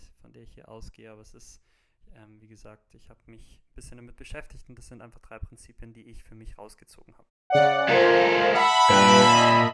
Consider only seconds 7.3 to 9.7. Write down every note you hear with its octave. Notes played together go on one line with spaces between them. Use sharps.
C#3 D5 F#5
G#3 F4 A4 A#4 C5
E5 F#5 A5 B5
G2 A#2 B4 G5
D#5